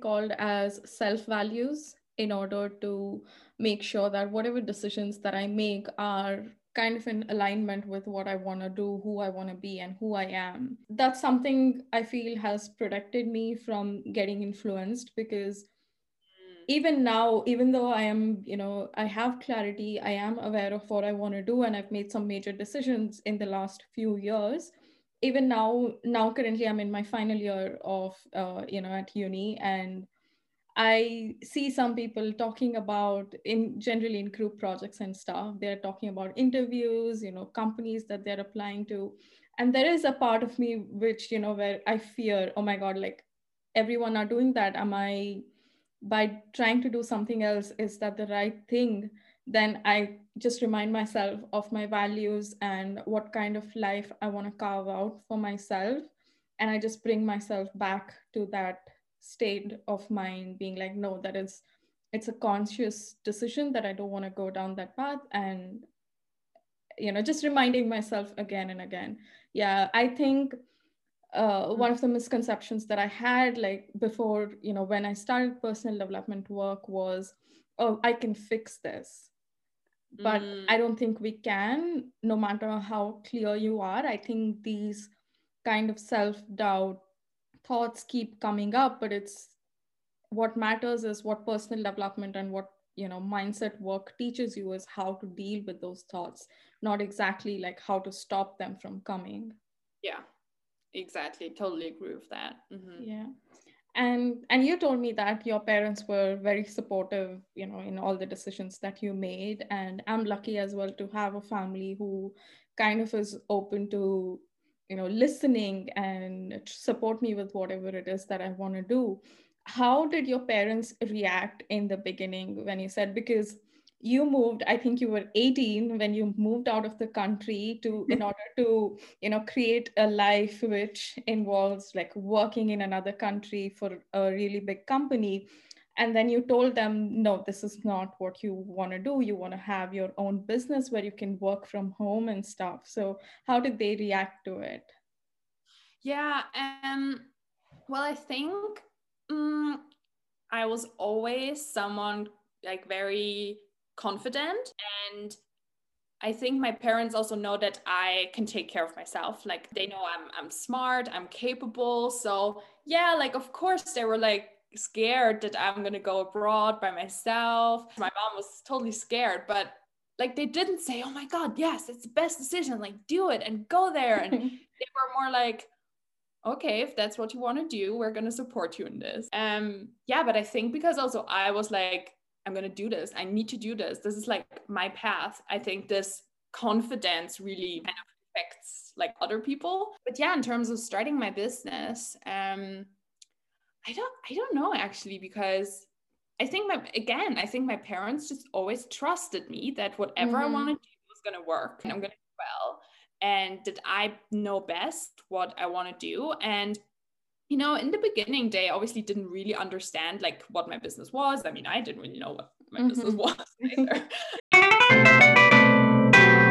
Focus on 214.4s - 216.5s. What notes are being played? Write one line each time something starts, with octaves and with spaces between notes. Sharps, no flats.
F#4
G4
A4
B4
C2 B2 A3 C4 A4 C5
C5 E5
D5 F#5
B4 D5
C2 B2 A3 C4 B4 D5
B2 F#3 A3 C4 G4 B4